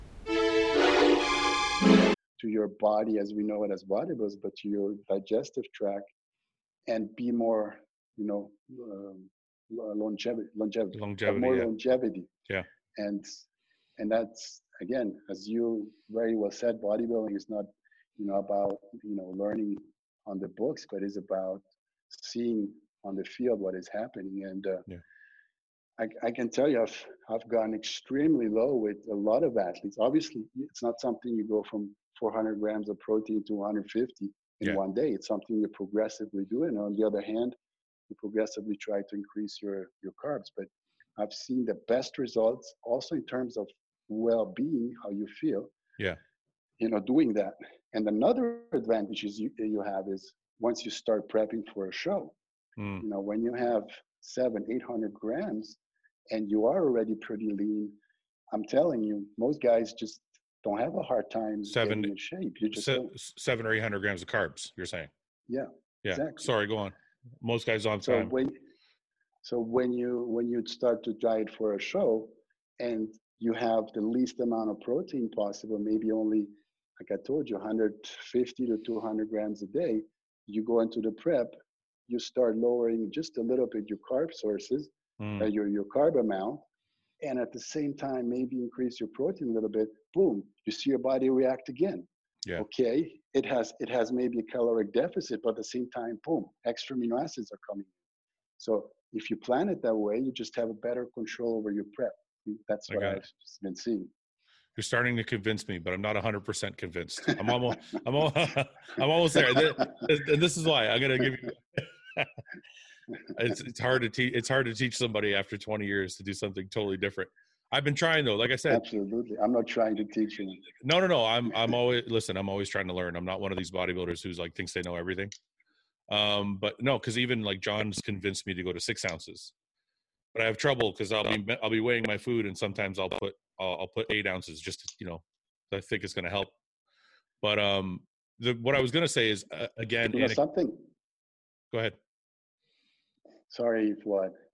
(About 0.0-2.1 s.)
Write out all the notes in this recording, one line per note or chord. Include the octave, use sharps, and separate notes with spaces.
E4 A4
D4 F4 F#4 G#4 A#4 B4
G#5 C6 D6
F#3 G#3 C4 E4 G#4 A4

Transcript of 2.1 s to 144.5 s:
to your body as we know it as bodybuilders, but to your digestive tract and be more you know um, longevity longevity longevity more yeah. longevity yeah and and that's again as you very well said bodybuilding is not you know about you know learning on the books but is about seeing on the field what is happening and uh, yeah. I, I can tell you I've, I've gone extremely low with a lot of athletes obviously it's not something you go from 400 grams of protein to 150 in yeah. one day it's something you progressively do and on the other hand you progressively try to increase your your carbs but i've seen the best results also in terms of well-being how you feel yeah you know doing that and another advantage is you, you have is once you start prepping for a show mm. you know when you have seven eight hundred grams and you are already pretty lean i'm telling you most guys just don't have a hard time seven in shape you just se- seven or eight hundred grams of carbs you're saying yeah yeah exactly. sorry go on most guys on so time. When, so when you when you start to diet for a show, and you have the least amount of protein possible, maybe only like I told you, 150 to 200 grams a day. You go into the prep, you start lowering just a little bit your carb sources, mm. uh, your your carb amount, and at the same time maybe increase your protein a little bit. Boom, you see your body react again. Yeah. Okay, it has it has maybe a caloric deficit, but at the same time, boom, extra amino acids are coming. So if you plan it that way, you just have a better control over your prep. That's what I've been seeing. You're starting to convince me, but I'm not 100% convinced. I'm almost, I'm, almost, I'm almost there. And this is why I'm going to give you. It's, it's hard to teach. It's hard to teach somebody after 20 years to do something totally different. I've been trying though. Like I said, absolutely. I'm not trying to teach you. No, no, no. I'm I'm always listen. I'm always trying to learn. I'm not one of these bodybuilders who's like thinks they know everything. Um, but no, because even like John's convinced me to go to six ounces, but I have trouble because I'll be I'll be weighing my food and sometimes I'll put I'll, I'll put eight ounces just to, you know I think it's going to help. But um, the what I was going to say is uh, again you know, something. Go ahead. Sorry, what